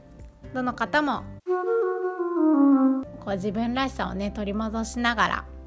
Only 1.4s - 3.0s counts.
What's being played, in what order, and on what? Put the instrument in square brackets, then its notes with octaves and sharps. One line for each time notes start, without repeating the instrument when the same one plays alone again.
[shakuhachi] F#4
A#4
F#4
F#4
F4
D#4
C#4
C4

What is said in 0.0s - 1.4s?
どの方も